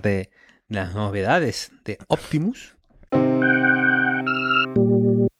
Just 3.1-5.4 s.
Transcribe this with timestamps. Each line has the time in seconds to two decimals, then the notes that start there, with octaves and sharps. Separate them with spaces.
3.12 C3 D#3 C4
3.42 F#5 G5
4.27 E6 F6
4.76 A#2 G3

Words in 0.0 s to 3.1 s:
de, las novedades de Optimus.